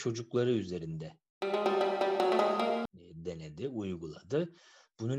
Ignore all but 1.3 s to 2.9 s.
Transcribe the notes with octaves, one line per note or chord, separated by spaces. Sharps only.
G3
G#3
G3
G3
G3
F#3
A3
G#3
A#3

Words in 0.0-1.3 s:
çocukları üzerinde